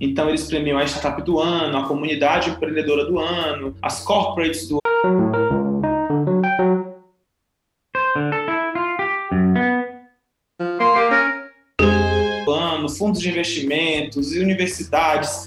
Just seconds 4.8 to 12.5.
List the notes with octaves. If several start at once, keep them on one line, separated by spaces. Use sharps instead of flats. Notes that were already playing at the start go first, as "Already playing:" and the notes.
A#4
F#3
A2
A#4
C#2
D#4
D3
F#3
G5
F#3
C5
D3
A4
E4
F4
G4
F#2
B3
F3
A#3 C6
A#3 G4
C#4 A#4
F2 G#3 G4 C5 G#5